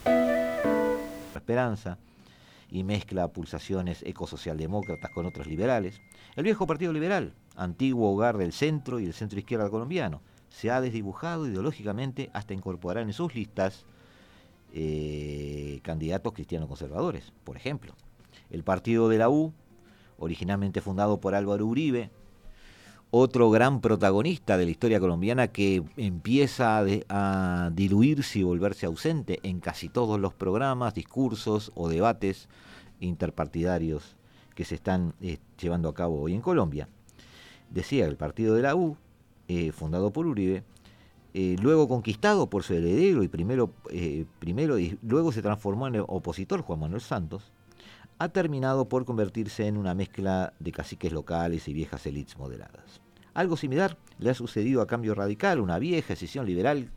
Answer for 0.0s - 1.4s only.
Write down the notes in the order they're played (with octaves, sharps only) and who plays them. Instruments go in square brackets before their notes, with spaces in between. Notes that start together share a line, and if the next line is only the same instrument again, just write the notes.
[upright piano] B3 E4 [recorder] E5
[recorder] D5
E5
D5
[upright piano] A3 D4 [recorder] B4